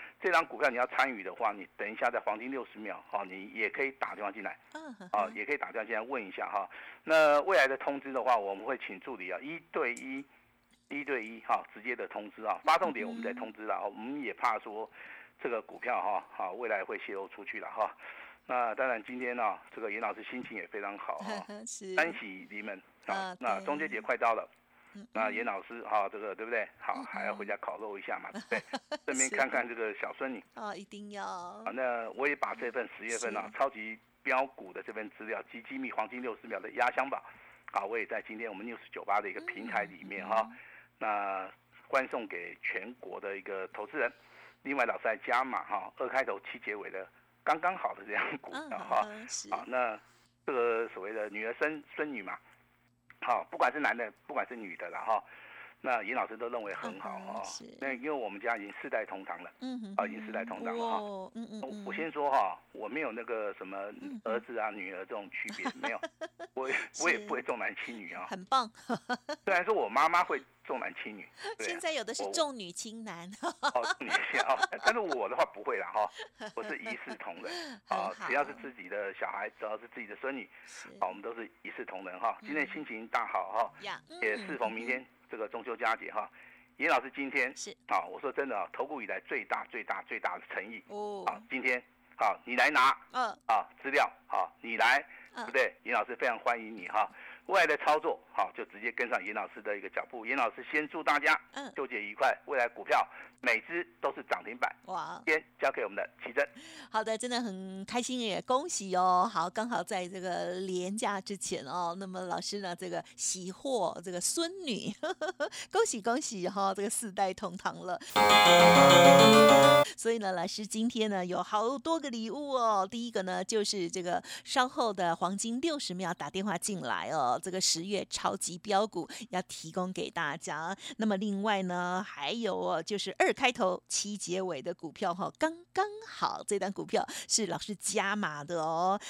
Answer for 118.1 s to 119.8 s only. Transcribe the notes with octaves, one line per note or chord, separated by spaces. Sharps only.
G#2
G#3
F3
G#2
C#3
F3
C#3
A3
D4
C#3
D4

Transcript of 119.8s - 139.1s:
所以呢，老师今天呢有好多个礼物哦。第一个呢就是这个稍后的黄金六十秒打电话进来哦，这个十月超级标股。要提供给大家。那么另外呢，还有哦，就是二开头七结尾的股票票哈，刚刚好这单股票是老师加码的哦。